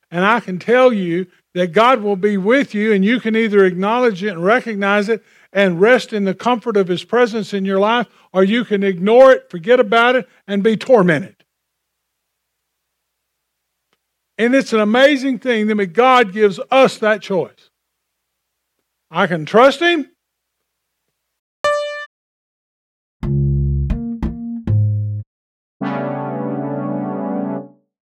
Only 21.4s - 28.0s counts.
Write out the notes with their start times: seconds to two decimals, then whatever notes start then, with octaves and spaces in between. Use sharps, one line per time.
21.64 D5
23.23 C#2
23.90 A#3
24.23 A#3 B3
24.67 G#2
25.80 C#3 G3 A3 B3 C#4 D4